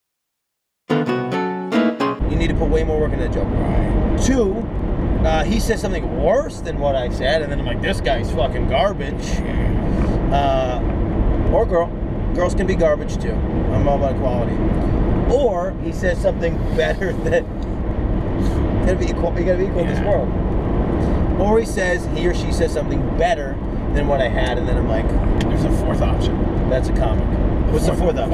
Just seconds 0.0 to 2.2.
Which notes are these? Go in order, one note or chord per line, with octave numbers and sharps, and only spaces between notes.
D3 D#3 B3 F4 A4 A#4
C2 B2 B3 F#4
F#3 C#4 A4
A3 A#3 C#4 D#4 E4 B4
B1 C#4 G#4 G5 C6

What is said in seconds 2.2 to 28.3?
You need to put way more work into the joke. right Two, uh, he says something worse than what I said, and then I'm like, this guy's fucking garbage. Uh, or girl. Girls can be garbage too. I'm all about equality. Or he says something better that gotta be equal. You gotta be equal in this world. Or he says he or she says something better than what I had, and then I'm like, there's a fourth option that's a comic. What's the fourth option?